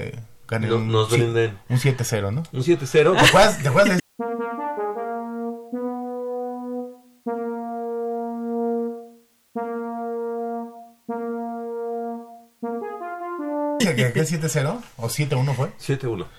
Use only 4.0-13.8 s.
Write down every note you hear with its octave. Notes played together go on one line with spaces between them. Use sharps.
A#3
A#3
D4
G#3
A#3
B3
A#3
A#3
A#3
A#3
G#4
F4
F4
D4